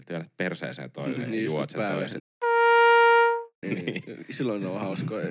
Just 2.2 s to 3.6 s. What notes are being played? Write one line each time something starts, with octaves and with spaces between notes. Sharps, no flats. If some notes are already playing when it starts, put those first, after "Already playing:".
A#4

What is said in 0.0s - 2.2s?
Työnnät perseeseen toiseen ja niin, juot istut sen toisen.